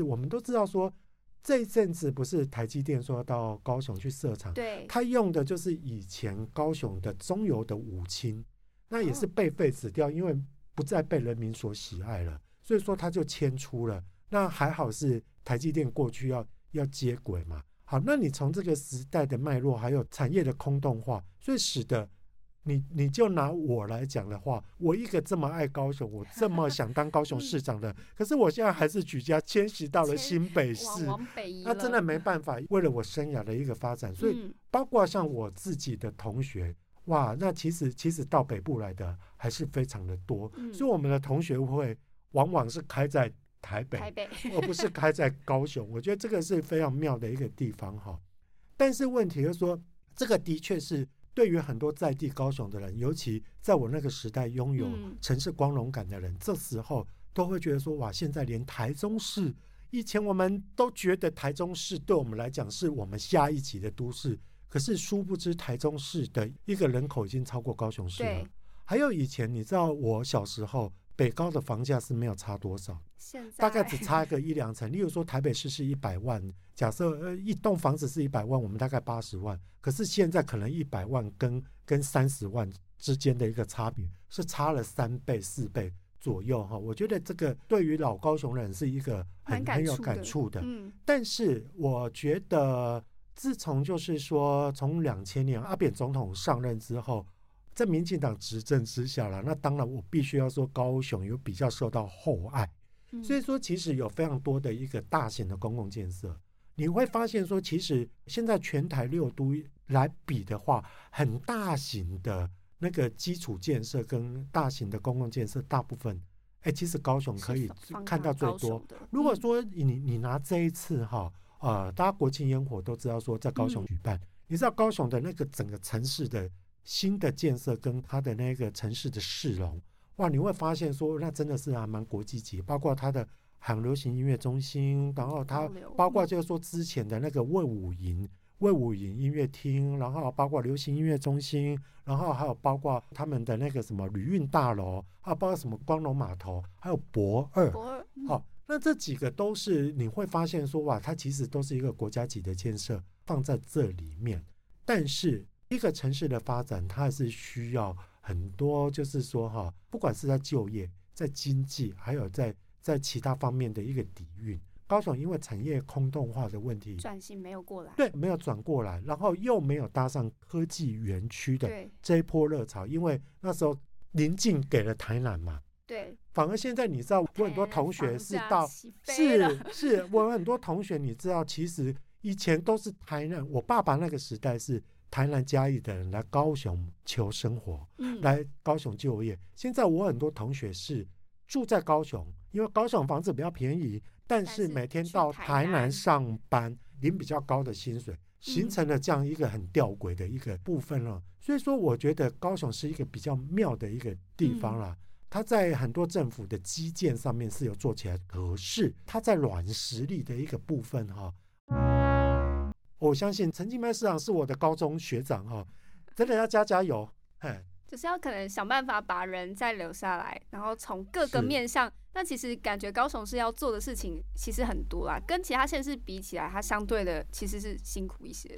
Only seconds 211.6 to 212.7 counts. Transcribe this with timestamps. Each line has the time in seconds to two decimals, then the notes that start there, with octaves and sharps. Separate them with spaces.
211.71 C#2 B2 C#4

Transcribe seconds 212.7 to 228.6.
我相信陈金麦市长是我的高中学长哈，真的要加加油，哎。就是要可能想办法把人再留下来，然后从各个面向。那其实感觉高雄市要做的事情其实很多啦，跟其他县市比起来，它相对的其实是辛苦一些的。